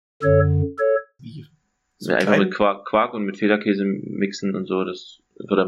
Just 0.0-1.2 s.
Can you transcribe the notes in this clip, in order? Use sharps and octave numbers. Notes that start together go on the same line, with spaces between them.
F#2 D3 A4 C#5
A4 C#5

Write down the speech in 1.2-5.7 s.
Wie? So ja, einfach mit Quark, Quark und mit Federkäse mixen und so, das wird ein